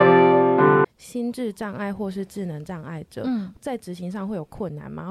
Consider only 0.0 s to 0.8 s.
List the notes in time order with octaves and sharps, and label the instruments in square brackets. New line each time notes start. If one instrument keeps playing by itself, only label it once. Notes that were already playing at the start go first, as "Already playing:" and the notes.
Already playing: [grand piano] C3 F3 [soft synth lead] D5
[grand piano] D3 G3